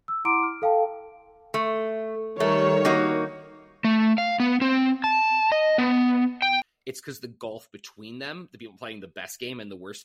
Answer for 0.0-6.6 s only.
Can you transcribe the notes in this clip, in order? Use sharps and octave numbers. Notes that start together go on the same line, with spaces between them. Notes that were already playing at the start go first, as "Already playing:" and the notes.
E6
E4 F#5 A#5 C6 D6 D7
F6
A4 F5 G5 A5
A3
D#3 G3 A3 C#5
A#3 D#4 F#4
A3
F5
B3
C4
A5
D#5
B3
G5